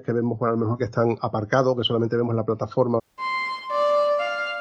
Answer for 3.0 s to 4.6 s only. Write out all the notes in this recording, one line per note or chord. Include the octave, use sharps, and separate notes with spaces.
C6
D5
F5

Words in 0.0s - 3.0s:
que vemos, bueno, a lo mejor que están aparcados, que solamente vemos la plataforma o